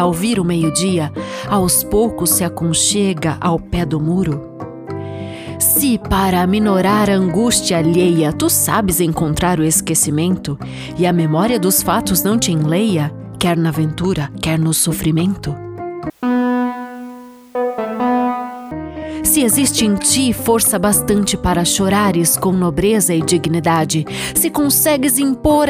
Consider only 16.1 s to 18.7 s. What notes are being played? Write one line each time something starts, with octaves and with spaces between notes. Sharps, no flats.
B3
B3
A3
B3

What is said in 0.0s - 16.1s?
ao vir o meio-dia, aos poucos se aconchega ao pé do muro? Se, para aminorar a angústia alheia, tu sabes encontrar o esquecimento e a memória dos fatos não te enleia, quer na aventura, quer no sofrimento,